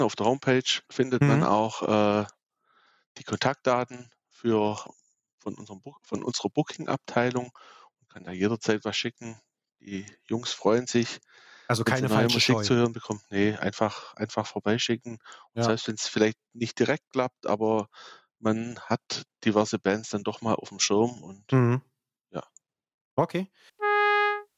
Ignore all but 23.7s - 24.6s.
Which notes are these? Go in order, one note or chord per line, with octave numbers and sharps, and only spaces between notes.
G#4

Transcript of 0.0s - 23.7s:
Auf der Homepage findet mhm. man auch äh, die Kontaktdaten für von unserem von unserer Booking-Abteilung und kann da jederzeit was schicken. Die Jungs freuen sich. Also keine falsche Musik Scheu. zu hören bekommt. Nee, einfach einfach vorbeischicken. Und ja. selbst wenn es vielleicht nicht direkt klappt, aber man hat diverse Bands dann doch mal auf dem Schirm und mhm. ja. Okay.